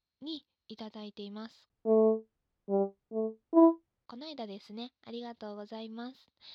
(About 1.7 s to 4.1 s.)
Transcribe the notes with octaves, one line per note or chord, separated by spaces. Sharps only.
A3
G3
A3
E4